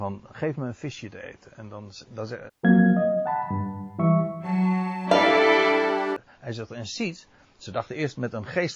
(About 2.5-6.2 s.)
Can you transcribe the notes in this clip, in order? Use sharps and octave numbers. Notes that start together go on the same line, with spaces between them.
F3 F#3 A#3 C4 F5 G#6
D#5
F#5 A5 B5
G2
E3 G3 E5 C#6
F#3 A5
G3 D4 E4 G4 A4 D5 F5